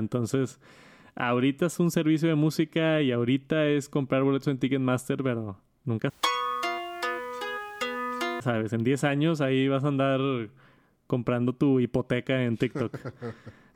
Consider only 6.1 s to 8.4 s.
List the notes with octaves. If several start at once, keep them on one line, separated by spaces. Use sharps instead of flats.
B3 C#6
F4
B3
G#4
B3
F4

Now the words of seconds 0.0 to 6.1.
Entonces, ahorita es un servicio de música y ahorita es comprar boletos en Ticketmaster, pero nunca